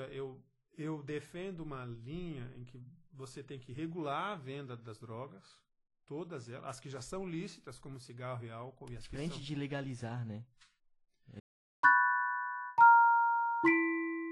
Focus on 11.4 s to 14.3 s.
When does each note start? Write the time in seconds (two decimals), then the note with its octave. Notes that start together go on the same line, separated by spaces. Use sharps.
11.83 B5 C#6 F#6 G6 A6
12.78 A#5 F6
13.63 E4 C6 B6 D7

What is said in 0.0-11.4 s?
eu, eu defendo uma linha em que você tem que regular a venda das drogas, todas elas, as que já são lícitas, como cigarro e álcool, e as que Antes são... de legalizar, né? É